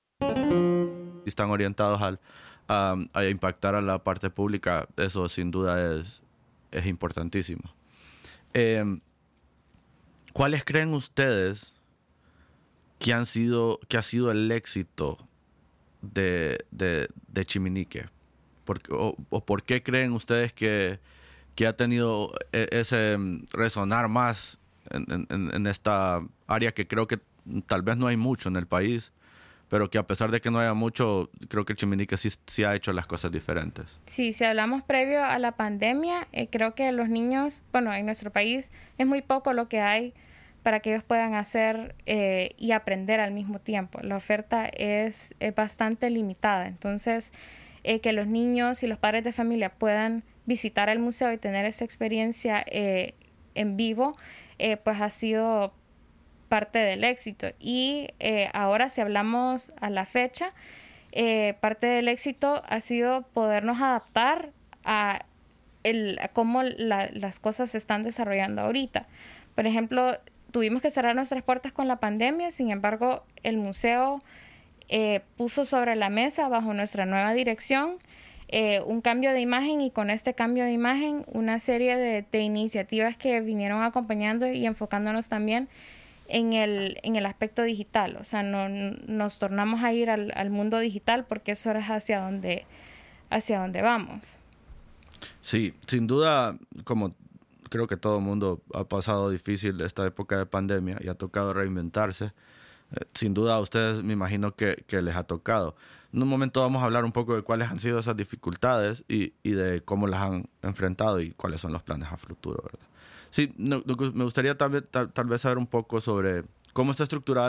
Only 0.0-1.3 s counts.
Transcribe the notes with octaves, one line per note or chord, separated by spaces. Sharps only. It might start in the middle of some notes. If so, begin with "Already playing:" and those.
C#4
A3
C4
D4
F3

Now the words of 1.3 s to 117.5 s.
están orientados al, a, impactar a la parte pública. Eso sin duda es, es importantísimo. Eh, ¿Cuáles creen ustedes que han sido, que ha sido el éxito de, de, Chiminique? o, por qué creen ustedes que, que ha tenido e, ese mm, resonar más en, esta área que creo que tal vez no hay mucho en el país, pero que a pesar de que no haya mucho, creo que Chiminique sí, sí ha hecho las cosas diferentes. Sí, si hablamos previo a la pandemia, eh, creo que los niños, bueno, en nuestro país es muy poco lo que hay para que ellos puedan hacer eh, y aprender al mismo tiempo. La oferta es, bastante limitada, entonces eh, que los niños y los padres de familia puedan visitar el museo y tener esa experiencia eh, en vivo, eh, pues ha sido parte del éxito. Y eh, ahora si hablamos a la fecha, parte del éxito ha sido podernos adaptar a, el, cómo las cosas se están desarrollando ahorita. Por ejemplo, tuvimos que cerrar nuestras puertas con la pandemia, sin embargo, el museo puso sobre la mesa bajo nuestra nueva dirección eh, un cambio de imagen y con este cambio de imagen una serie de, iniciativas que vinieron acompañando y enfocándonos también en el, en el aspecto digital. O sea, no, nos tornamos a ir al, mundo digital porque eso es hacia donde, hacia donde vamos. Sí, sin duda, como creo que todo el mundo ha pasado difícil esta época de pandemia y ha tocado reinventarse. Eh, sin duda a ustedes me imagino que, les ha tocado. En un momento vamos a hablar un poco de cuáles han sido esas dificultades y, de cómo las han enfrentado y cuáles son los planes a futuro, ¿verdad? Sí, me gustaría tal, tal, vez saber un poco sobre cómo está estructurada